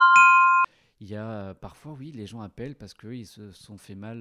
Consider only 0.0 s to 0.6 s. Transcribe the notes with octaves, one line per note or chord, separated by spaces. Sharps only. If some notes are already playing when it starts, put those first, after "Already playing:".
Already playing: C6 F6
D#7